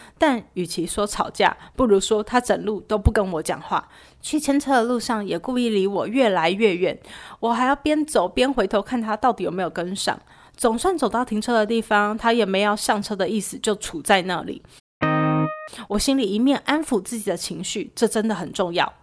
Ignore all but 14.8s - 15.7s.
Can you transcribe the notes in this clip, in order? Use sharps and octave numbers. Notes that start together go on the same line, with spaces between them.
D#3 C4 D#5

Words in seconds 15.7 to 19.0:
我心里一面安抚自己的情绪，这真的很重要。